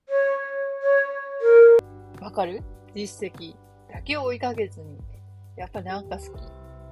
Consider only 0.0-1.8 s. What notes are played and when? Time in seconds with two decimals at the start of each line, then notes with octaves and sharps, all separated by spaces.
0.09 C#5
0.82 C#5
1.41 A#4